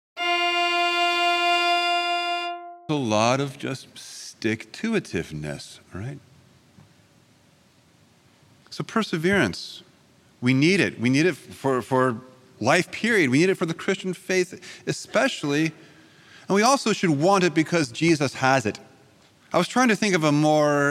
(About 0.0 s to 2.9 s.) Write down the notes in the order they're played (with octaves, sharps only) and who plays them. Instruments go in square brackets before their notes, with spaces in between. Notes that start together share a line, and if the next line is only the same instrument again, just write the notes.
[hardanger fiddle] F4 F5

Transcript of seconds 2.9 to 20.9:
a lot of just stick to itiveness, right? So, perseverance, we need it. We need it for, for life, period. We need it for the Christian faith, especially. And we also should want it because Jesus has it. I was trying to think of a more